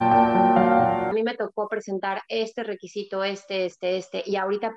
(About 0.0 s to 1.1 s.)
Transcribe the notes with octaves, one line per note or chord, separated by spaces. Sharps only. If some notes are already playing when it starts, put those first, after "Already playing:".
Already playing: A#2 F#3 G5 A5
A#2 G5
F#3
F#3 F5
A#2